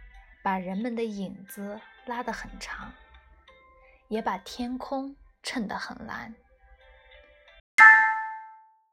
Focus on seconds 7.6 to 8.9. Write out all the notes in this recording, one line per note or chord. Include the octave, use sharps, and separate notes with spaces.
A5 E6 G6 A6 A#6 C7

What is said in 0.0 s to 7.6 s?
把人们的影子拉得很长，也把天空衬得很蓝。